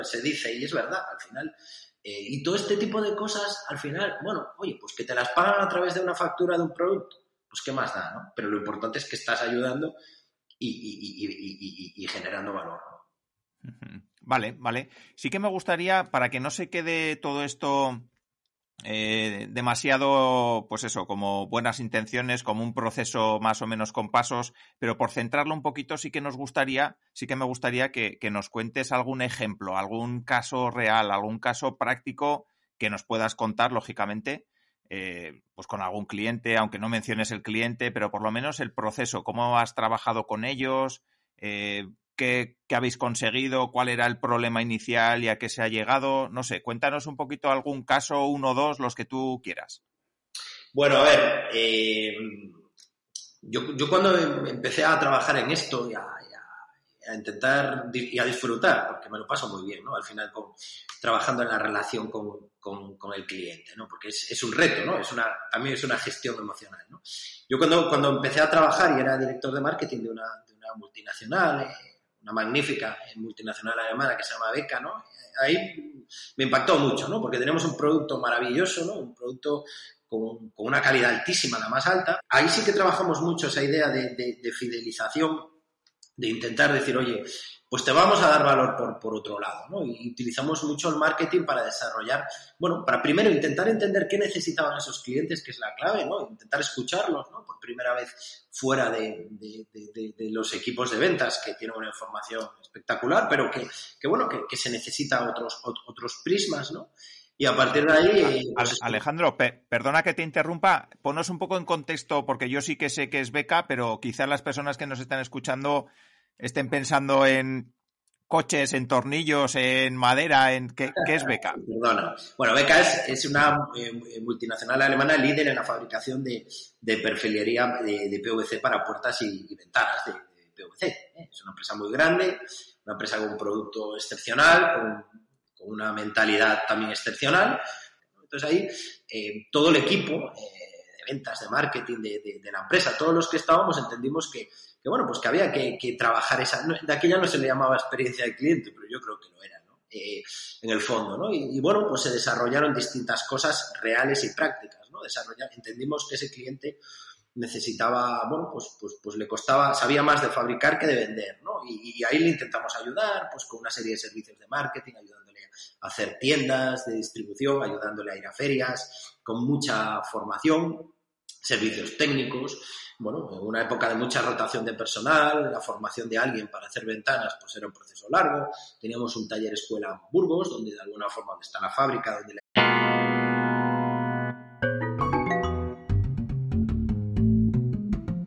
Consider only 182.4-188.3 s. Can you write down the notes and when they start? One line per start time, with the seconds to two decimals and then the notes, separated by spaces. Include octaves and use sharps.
182.57 B2 G#3 A#3 B3 F4
184.62 A#2 B3 G#4 C5 C#5
184.81 E4 F4 A4
184.99 F1 C#3 B3 A4 C6 C#6
185.13 B2 D4 G#5 A5 C#7
185.26 F3 G4 F5
185.43 E2 C6 D#6
185.89 G1
186.04 C3
186.17 A#2
186.29 C3
186.52 F1
186.69 D1
186.89 G#2
187.16 A1
187.54 B2
187.73 G#3
187.93 E4
188.08 F3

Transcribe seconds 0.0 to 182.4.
Se dice y es verdad, al final. Eh, y todo este tipo de cosas, al final, bueno, oye, pues que te las pagan a través de una factura de un producto, pues qué más da, ¿no? Pero lo importante es que estás ayudando y, generando valor, ¿no? Vale, vale. Sí que me gustaría, para que no se quede todo esto eh, demasiado, pues eso, como buenas intenciones, como un proceso más o menos con pasos, pero por centrarlo un poquito sí que nos gustaría, sí que me gustaría que, nos cuentes algún ejemplo, algún caso real, algún caso práctico que nos puedas contar, lógicamente, eh, pues con algún cliente, aunque no menciones el cliente, pero por lo menos el proceso, cómo has trabajado con ellos, eh, qué, habéis conseguido, cuál era el problema inicial y a qué se ha llegado. No sé, cuéntanos un poquito algún caso, uno o dos, los que tú quieras. Bueno, a ver, eh, yo, yo, cuando empecé a trabajar en esto y a, intentar y a disfrutar, porque me lo paso muy bien, ¿no? Al final trabajando en la relación con, con, el cliente, ¿no? Porque es, es, un reto, ¿no? Es una, también es una gestión emocional, ¿no? Yo cuando, cuando empecé a trabajar y era director de marketing de una, de una multinacional, eh, una magnífica multinacional alemana que se llama Beca, ¿no? Ahí me impactó mucho, ¿no? Porque tenemos un producto maravilloso, ¿no? Un producto con, con una calidad altísima, la más alta. Ahí sí que trabajamos mucho esa idea de, de, de fidelización, de intentar decir, oye, pues te vamos a dar valor por, por otro lado, ¿no? Y utilizamos mucho el marketing para desarrollar, bueno, para primero intentar entender qué necesitaban esos clientes, que es la clave, ¿no? Intentar escucharlos, ¿no? Por primera vez fuera de, de, los equipos de ventas que tienen una información espectacular, pero que, que bueno, que, que, se necesita otros, otros prismas, ¿no? Y a partir de ahí... Pues Alejandro, perdona que te interrumpa, ponos un poco en contexto, porque yo sí que sé que es beca, pero quizás las personas que nos están escuchando estén pensando en coches, en tornillos, en madera, en ¿qué, es Beca? Perdona. Bueno, Beca es, es una eh, multinacional alemana líder en la fabricación de, de perfilería de, PVC para puertas y, ventanas de, PVC. ¿eh? Es una empresa muy grande, una empresa con un producto excepcional, con, con una mentalidad también excepcional. Entonces ahí eh, todo el equipo de ventas, de marketing de, de la empresa, todos los que estábamos entendimos que que bueno, pues que había que, trabajar esa, de aquella no se le llamaba experiencia de cliente, pero yo creo que lo era, ¿no? Eh, en el fondo, ¿no? Y, bueno, pues se desarrollaron distintas cosas reales y prácticas, ¿no? Desarrollar, entendimos que ese cliente necesitaba, bueno, pues, pues, pues le costaba, sabía más de fabricar que de vender, ¿no? Y, y, ahí le intentamos ayudar, pues con una serie de servicios de marketing, ayudándole a hacer tiendas de distribución, ayudándole a ir a ferias, con mucha formación, servicios técnicos, bueno, en una época de mucha rotación de personal, la formación de alguien para hacer ventanas, pues era un proceso largo. Teníamos un taller escuela en Burgos, donde de alguna forma está la fábrica, donde le